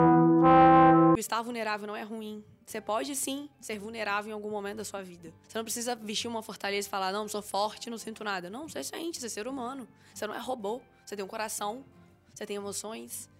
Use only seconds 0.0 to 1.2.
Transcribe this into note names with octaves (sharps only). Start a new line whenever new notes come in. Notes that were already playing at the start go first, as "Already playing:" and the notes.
Already playing: E3 B3
C4